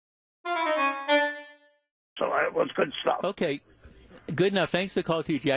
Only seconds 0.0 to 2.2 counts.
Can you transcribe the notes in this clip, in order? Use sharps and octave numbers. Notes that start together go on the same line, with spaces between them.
F4
E4
D#4
C#4
D4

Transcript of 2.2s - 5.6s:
So it was good stuff. Okay. Good enough. Thanks for the call, TJ.